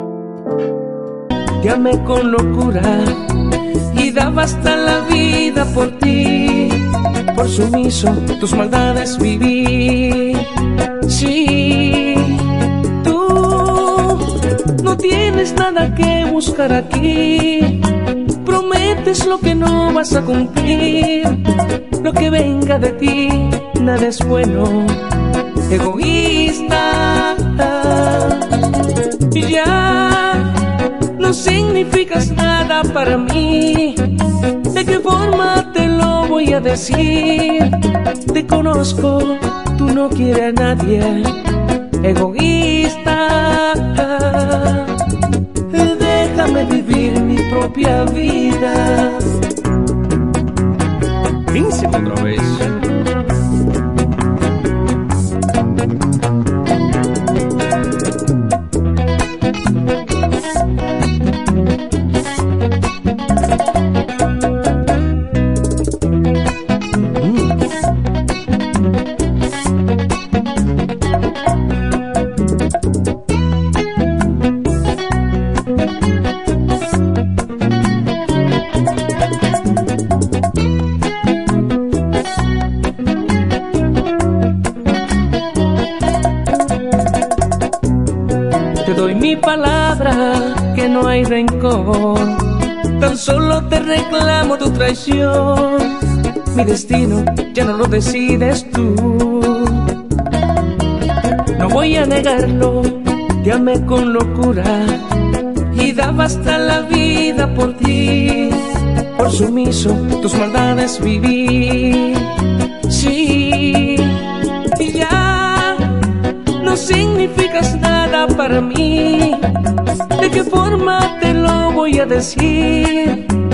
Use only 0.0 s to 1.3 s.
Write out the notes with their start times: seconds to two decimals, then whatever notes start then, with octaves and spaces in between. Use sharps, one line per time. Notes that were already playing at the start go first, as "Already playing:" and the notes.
Already playing: F3 A3 E4
0.46 D3 A3 C4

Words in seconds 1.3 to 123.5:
te amé con locura y daba hasta la vida por ti. Por sumiso, tus maldades viví. Sí, tú no tienes nada que buscar aquí. Prometes lo que no vas a cumplir. Lo que venga de ti, nada es bueno. Egoísta, ya no significas nada para mí. ¿De qué forma te lo voy a decir? Te conozco, tú no quieres a nadie. Egoísta, déjame vivir mi propia vida. Príncipe otra vez. Mi destino ya no lo decides tú. No voy a negarlo, te con locura y daba hasta la vida por ti. Por sumiso, tus maldades viví. Sí, y ya no significas nada para mí. ¿De qué forma te lo voy a decir?